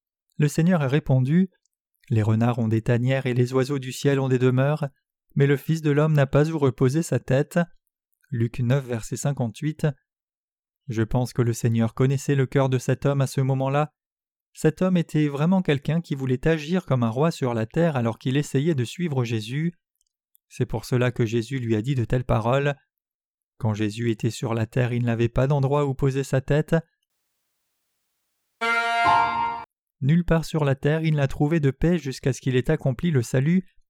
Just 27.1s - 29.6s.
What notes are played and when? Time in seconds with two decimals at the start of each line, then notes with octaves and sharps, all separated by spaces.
28.61 A#3
29.05 A5 A#5 C6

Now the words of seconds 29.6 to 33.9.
Nulle part sur la terre il n'a trouvé de paix jusqu'à ce qu'il ait accompli le salut